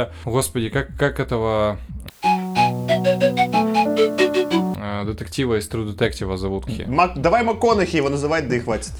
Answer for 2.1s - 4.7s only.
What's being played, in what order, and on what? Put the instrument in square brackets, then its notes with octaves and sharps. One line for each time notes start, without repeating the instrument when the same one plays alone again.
[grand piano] F#3 [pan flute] G#5
[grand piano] B2 [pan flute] G#5
[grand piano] F#3 [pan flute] E5
[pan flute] C#5
[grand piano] B3 [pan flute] C#5
[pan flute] F#5
[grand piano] A3 [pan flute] G#5
[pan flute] G#5
[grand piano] D4
[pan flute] A4
[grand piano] D4 [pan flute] F#4
[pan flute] F#4
[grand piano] F#3 [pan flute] E4